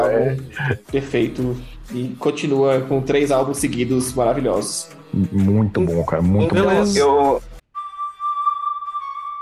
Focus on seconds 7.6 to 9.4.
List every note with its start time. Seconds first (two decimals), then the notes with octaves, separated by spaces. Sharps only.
7.75 D6
8.85 D6
9.00 C#6
9.14 D6